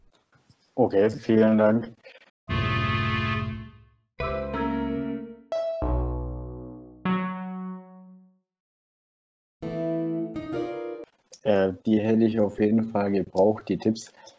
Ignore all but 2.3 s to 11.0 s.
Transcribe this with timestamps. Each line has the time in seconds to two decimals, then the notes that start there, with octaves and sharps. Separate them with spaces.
2.49 F#1 C2 A2 A3 F4 G#4
4.20 C#2 G4 B4 C5 E5 D6 E6
4.54 A3 A#3 C#4 A#4 A#5 E6 G#6
5.52 E5
5.82 B1
7.05 F#3
9.62 E3 A3 B3 E4
10.34 D4 D#4
10.52 D#4 F4 G#4 A#4 B4 D5